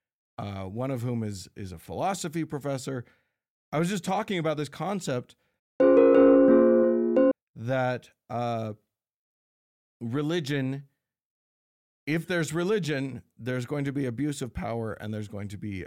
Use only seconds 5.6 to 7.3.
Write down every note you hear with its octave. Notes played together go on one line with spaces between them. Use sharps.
C#4 F4 G#4 C5
A#4
C#4 F4 G#4 C5
A#3 F4 G#4
A#3 F4 G#4
C#4 C5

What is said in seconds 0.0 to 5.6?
Uh, one of whom is is a philosophy professor. I was just talking about this concept